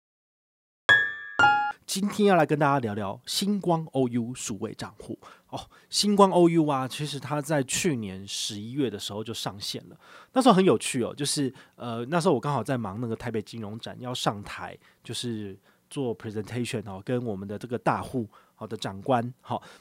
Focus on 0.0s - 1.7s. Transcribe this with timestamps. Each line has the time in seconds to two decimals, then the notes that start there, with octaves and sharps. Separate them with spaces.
0.89 G#6 A6
1.39 G#5 F6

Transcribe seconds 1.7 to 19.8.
今天要来跟大家聊聊星光 OU 数位账户 哦。星光 OU 啊，其实它在去年十一月的时候就上线了，那时候很有趣哦，就是呃那时候我刚好在忙那个台北金融展要上台，就是 做 presentation 哦，跟我们的这个大户好的长官好。